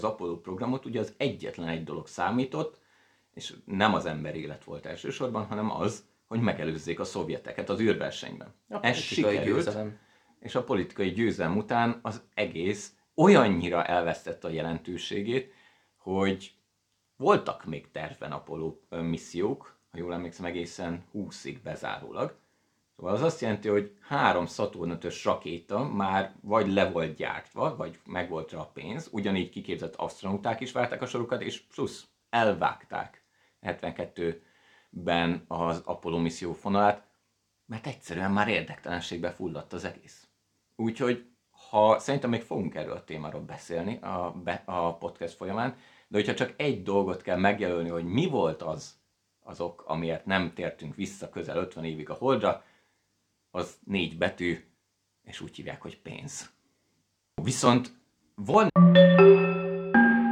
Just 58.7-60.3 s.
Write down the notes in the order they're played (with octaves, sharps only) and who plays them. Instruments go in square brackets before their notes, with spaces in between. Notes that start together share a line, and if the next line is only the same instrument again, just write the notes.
[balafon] F3
C#5
G4
A#3